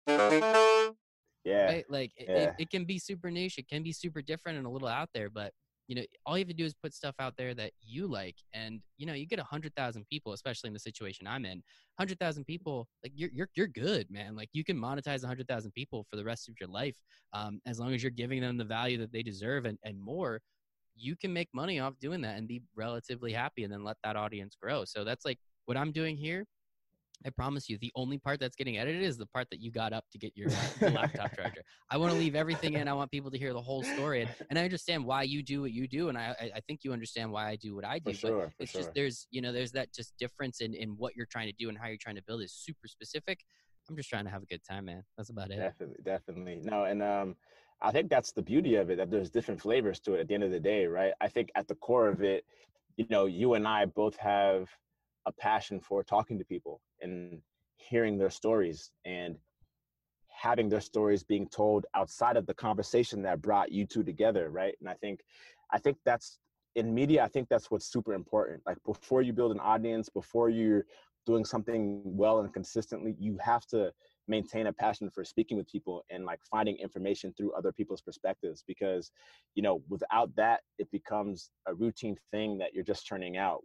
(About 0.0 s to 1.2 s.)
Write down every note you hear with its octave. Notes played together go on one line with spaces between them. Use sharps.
D3
G#2
D#3
A3
A3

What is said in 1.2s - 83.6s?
yeah right like yeah. It, it, can be super niche it can be super different and a little out there but you know all you have to do is put stuff out there that you like and you know you get a hundred thousand people especially in the situation i'm in hundred thousand people like you're, you're you're good man. Like you can monetize a hundred thousand people for the rest of your life um, as long as you're giving them the value that they deserve and, and more you can make money off doing that and be relatively happy and then let that audience grow. So that's like what i'm doing here I promise you, the only part that's getting edited is the part that you got up to get your laptop charger. I want to leave everything in. I want people to hear the whole story, and, and I understand why you do what you do, and I I think you understand why I do what I do. For sure, but it's sure. just there's you know there's that just difference in in what you're trying to do and how you're trying to build is super specific. I'm just trying to have a good time, man. That's about it. Definitely, definitely. No, and um, I think that's the beauty of it that there's different flavors to it. At the end of the day, right? I think at the core of it, you know, you and I both have a passion for talking to people and hearing their stories and having their stories being told outside of the conversation that brought you two together right? And i think i think that's in media i think that's what's super important. Like before you build an audience before you're doing something well and consistently you have to maintain a passion for speaking with people and like finding information through other people's perspectives because you know without that it becomes a routine thing that you're just turning out.